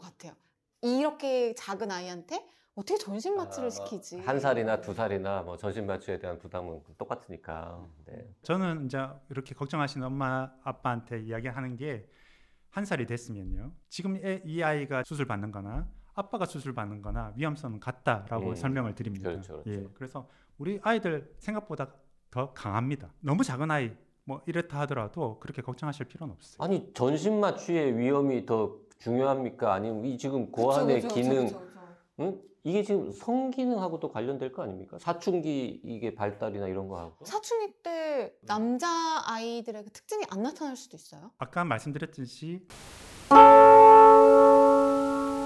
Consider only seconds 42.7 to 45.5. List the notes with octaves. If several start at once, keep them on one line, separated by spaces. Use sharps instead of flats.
C#4 A4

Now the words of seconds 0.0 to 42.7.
같아요. 이렇게 작은 아이한테 어떻게 전신 마취를 아, 시키지? 한 살이나 두 살이나 뭐 전신 마취에 대한 부담은 똑같으니까. 네. 저는 이제 이렇게 걱정하시는 엄마 아빠한테 이야기하는 게한 살이 됐으면요. 지금 애- 이 아이가 수술 받는 거나 아빠가 수술 받는 거나 위험성은 같다라고 음, 설명을 드립니다. 그렇죠, 그렇죠. 예. 그래서 우리 아이들 생각보다 더 강합니다. 너무 작은 아이 뭐 이렇다 하더라도 그렇게 걱정하실 필요는 없어요. 아니 전신 마취의 위험이 더 중요합니까? 아니면 이 지금 고환의 그쵸, 그쵸, 기능, 그쵸, 그쵸, 그쵸. 응? 이게 지금 성기능하고도 관련될 거 아닙니까? 사춘기 이게 발달이나 이런 거하고. 사춘기 때 남자 아이들의 그 특징이 안 나타날 수도 있어요. 아까 말씀드렸듯이